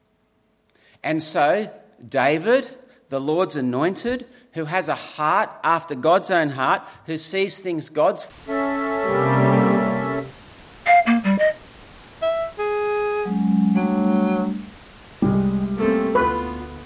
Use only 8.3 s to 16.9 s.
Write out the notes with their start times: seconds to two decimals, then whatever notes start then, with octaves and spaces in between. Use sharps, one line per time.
8.48 C#4 A4 E5
9.05 C3 G3 A#3
10.86 F5
11.07 A#3
11.24 G3
11.38 D#5
12.22 E5
12.59 G#4
13.25 F#3 G#3 C#4
13.75 F#3 G3 A3 D4
15.22 C2 C3 G3 G#3
15.77 A3 A#3 C4 C#4 A4
16.15 D2 B3 F4 B4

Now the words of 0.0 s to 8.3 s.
And so, David, the Lord's anointed, who has a heart after God's own heart, who sees things God's